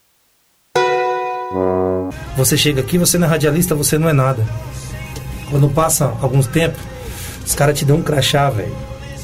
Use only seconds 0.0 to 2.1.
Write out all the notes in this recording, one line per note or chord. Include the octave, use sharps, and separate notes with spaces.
F#4 B4
F#2